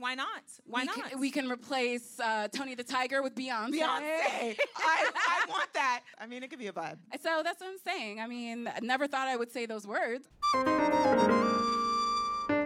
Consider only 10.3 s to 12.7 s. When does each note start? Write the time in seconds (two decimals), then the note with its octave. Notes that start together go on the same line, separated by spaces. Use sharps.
10.42 D6
10.53 C4 C6
10.65 D#4 C6
10.78 D4 A#5
10.91 C4 A#5
11.04 C4 G#5
11.12 A#3
11.16 G#3 A#5
11.29 A#3 C6
11.42 D6
12.49 D4